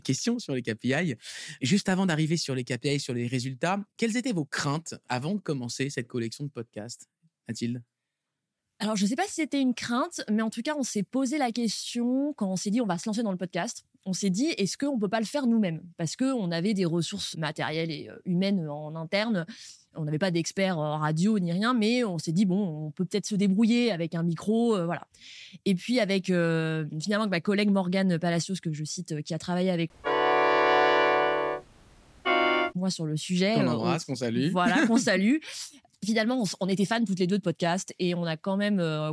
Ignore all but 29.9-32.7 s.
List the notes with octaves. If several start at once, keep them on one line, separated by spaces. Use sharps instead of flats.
D3 E4 F#4 B4 C#5 D5
C4 D#4 F4 F#4 D5 F5